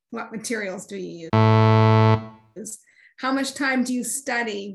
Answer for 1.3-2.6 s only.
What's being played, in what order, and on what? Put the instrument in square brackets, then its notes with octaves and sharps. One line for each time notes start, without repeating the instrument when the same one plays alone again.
[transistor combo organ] A2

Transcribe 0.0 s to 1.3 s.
What materials do you